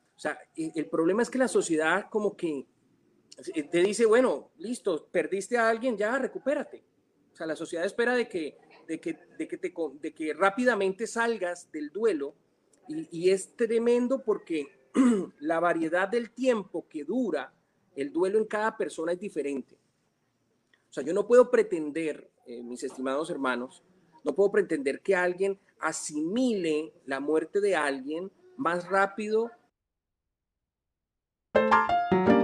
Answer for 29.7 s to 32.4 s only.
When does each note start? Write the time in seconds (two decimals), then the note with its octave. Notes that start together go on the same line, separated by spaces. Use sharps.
31.55 A3 A4 C5
31.71 A5 A#5 C6 D6 F6 G#6
31.89 F5
32.11 F#3
32.26 G3 A#3 C#4 D4 D5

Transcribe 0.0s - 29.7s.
O sea, el problema es que la sociedad como que te dice, bueno, listo, perdiste a alguien, ya recupérate. O sea, la sociedad espera de que, de que, de que, te, de que rápidamente salgas del duelo y, y es tremendo porque la variedad del tiempo que dura el duelo en cada persona es diferente. O sea, yo no puedo pretender, eh, mis estimados hermanos, no puedo pretender que alguien asimile la muerte de alguien más rápido